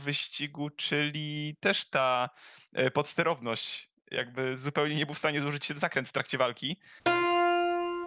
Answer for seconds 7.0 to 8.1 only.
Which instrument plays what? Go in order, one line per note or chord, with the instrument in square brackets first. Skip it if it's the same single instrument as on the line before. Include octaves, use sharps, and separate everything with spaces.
[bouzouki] F4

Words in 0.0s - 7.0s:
wyścigu, czyli też ta e, podsterowność. Jakby zupełnie nie był w stanie złożyć się w zakręt w trakcie walki.